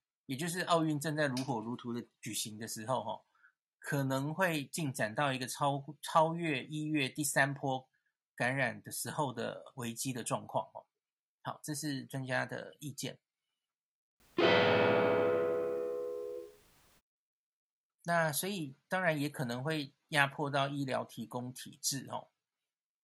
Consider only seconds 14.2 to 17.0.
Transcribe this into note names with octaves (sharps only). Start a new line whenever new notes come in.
F4 G#4 B4 E5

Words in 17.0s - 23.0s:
那所以当然也可能会压迫到医疗提供体制哦，